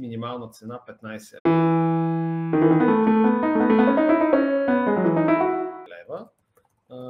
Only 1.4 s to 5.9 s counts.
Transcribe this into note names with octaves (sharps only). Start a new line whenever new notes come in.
E3
D#3
E3
D#3
B3
A3
A3
B3
D#4
A3
B3
A3
B3
C#4
D#4
E4
D#4
C#4
B3
G#3
F#3
E3
D#4
E4
F#4